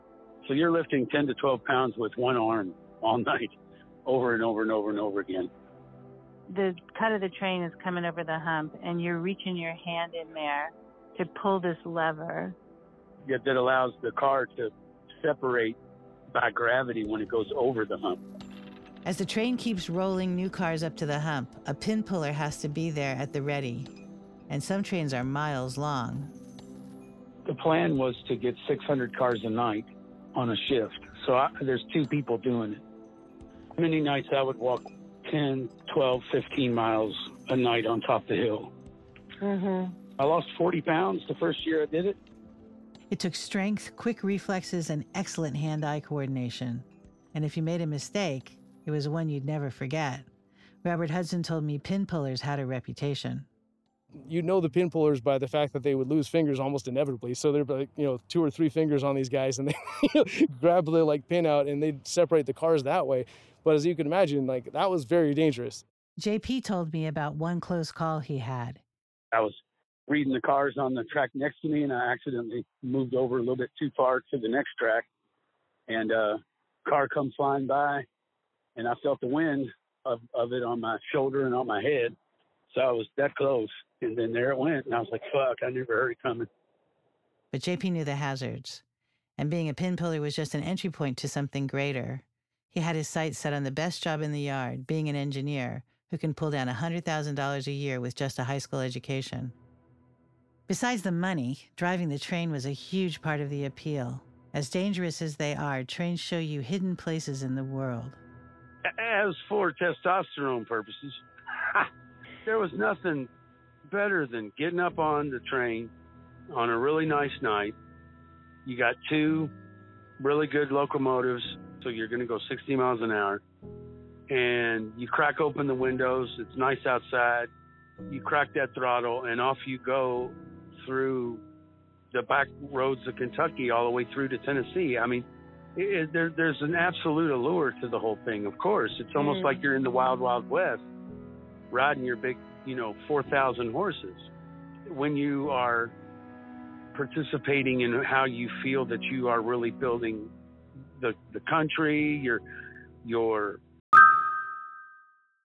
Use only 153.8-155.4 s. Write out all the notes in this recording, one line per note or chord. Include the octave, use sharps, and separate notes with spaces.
D#6 E6 G6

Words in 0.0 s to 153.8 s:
So you're lifting 10 to 12 pounds with one arm all night, over and over and over and over again. the cut of the train is coming over the hump and you're reaching your hand in there to pull this lever. Yet that allows the car to separate by gravity when it goes over the hump. As the train keeps rolling new cars up to the hump, a pin puller has to be there at the ready. And some trains are miles long. The plan was to get 600 cars a night on a shift. So I, there's two people doing it. Many nights I would walk 10, 12, 15 miles a night on top of the hill. Mm-hmm. I lost 40 pounds the first year I did it. It took strength, quick reflexes, and excellent hand eye coordination. And if you made a mistake, it was one you'd never forget. Robert Hudson told me pin pullers had a reputation. You know the pin pullers by the fact that they would lose fingers almost inevitably. So they're like, you know, two or three fingers on these guys and they grab the like pin out and they'd separate the cars that way. But as you can imagine, like that was very dangerous. JP told me about one close call he had. I was reading the cars on the track next to me and I accidentally moved over a little bit too far to the next track and uh car comes flying by and I felt the wind of, of it on my shoulder and on my head. So I was that close. And then there it went and I was like, fuck, I never heard it coming. But JP knew the hazards. And being a pin puller was just an entry point to something greater. He had his sights set on the best job in the yard, being an engineer who can pull down $100,000 a year with just a high school education. Besides the money, driving the train was a huge part of the appeal. As dangerous as they are, trains show you hidden places in the world. As for testosterone purposes, there was nothing better than getting up on the train on a really nice night. You got two really good locomotives, so you're going to go 60 miles an hour. And you crack open the windows. It's nice outside. You crack that throttle, and off you go through the back roads of Kentucky all the way through to Tennessee. I mean, it, there, there's an absolute allure to the whole thing. Of course, it's almost mm. like you're in the wild, wild west, riding your big, you know, four thousand horses. When you are participating in how you feel that you are really building the the country, you're you're